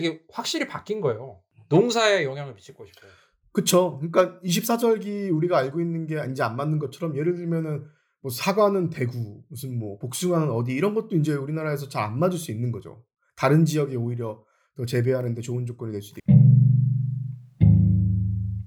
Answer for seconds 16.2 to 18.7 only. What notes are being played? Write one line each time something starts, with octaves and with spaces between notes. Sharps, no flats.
B2 D3 E3 G3
D#2 G#2 D#3 F#3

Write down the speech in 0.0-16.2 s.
이게 확실히 바뀐 거예요. 농사에 영향을 미칠 것이고. 그쵸. 그러니까 24절기 우리가 알고 있는 게 이제 안 맞는 것처럼 예를 들면은 뭐 사과는 대구, 무슨 뭐 복숭아는 어디 이런 것도 이제 우리나라에서 잘안 맞을 수 있는 거죠. 다른 지역에 오히려 더 재배하는데 좋은 조건이 될 수도